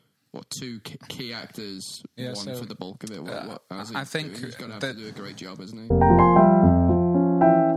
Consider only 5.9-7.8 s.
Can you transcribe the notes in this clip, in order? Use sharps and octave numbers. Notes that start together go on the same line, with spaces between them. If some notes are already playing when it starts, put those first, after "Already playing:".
Already playing: F1 A#3
G5 A#5
F3
G#5 C6
G3 E5 G5
F2
F3
C#4
E3 E5 G5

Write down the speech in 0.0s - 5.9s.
what two key actors, yeah, one so, for the bulk of it. What, what, I think he's going to have the, to do a great job, isn't